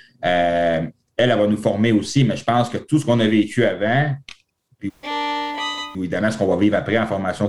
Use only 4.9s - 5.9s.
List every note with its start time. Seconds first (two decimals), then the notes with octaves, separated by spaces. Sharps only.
5.03 D4 A#4
5.56 B5 D#6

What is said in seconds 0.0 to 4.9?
Euh, elle, elle va nous former aussi, mais je pense que tout ce qu'on a vécu avant, puis